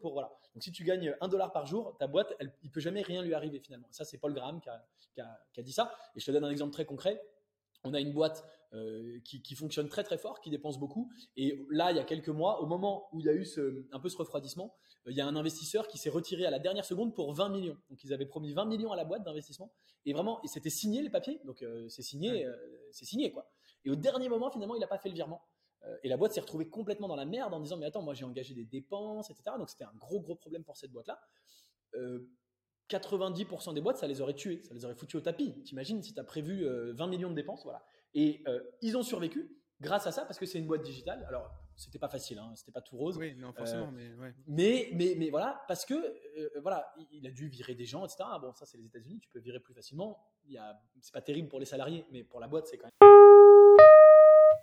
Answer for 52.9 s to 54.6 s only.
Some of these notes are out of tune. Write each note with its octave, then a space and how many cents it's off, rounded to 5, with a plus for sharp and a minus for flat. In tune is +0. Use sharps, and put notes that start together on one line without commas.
G#4 -30
D#5 -10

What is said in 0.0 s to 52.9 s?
Pour voilà. Donc si tu gagnes un dollar par jour, ta boîte, elle, il peut jamais rien lui arriver finalement. Ça c'est Paul Graham qui a, qui, a, qui a, dit ça. Et je te donne un exemple très concret. On a une boîte euh, qui, qui, fonctionne très très fort, qui dépense beaucoup. Et là, il y a quelques mois, au moment où il y a eu ce, un peu ce refroidissement, euh, il y a un investisseur qui s'est retiré à la dernière seconde pour 20 millions. Donc ils avaient promis 20 millions à la boîte d'investissement. Et vraiment, et c'était signé les papiers. Donc euh, c'est signé, euh, c'est signé quoi. Et au dernier moment, finalement, il n'a pas fait le virement. Euh, et la boîte s'est retrouvée complètement dans la merde en disant mais attends moi j'ai engagé des dépenses etc donc c'était un gros gros problème pour cette boîte là euh, 90% des boîtes ça les aurait tués ça les aurait foutus au tapis. T'imagines si tu as prévu 20 euh, millions de dépenses voilà. Et euh, ils ont survécu grâce à ça parce que c'est une boîte digitale. Alors c'était pas facile hein, c'était pas tout rose. Oui non forcément mais, ouais. mais mais mais voilà parce que voilà il a dû virer des gens etc bon ça c'est les États-Unis tu peux virer plus facilement. Il y a c'est pas terrible pour les salariés mais pour la boîte c'est quand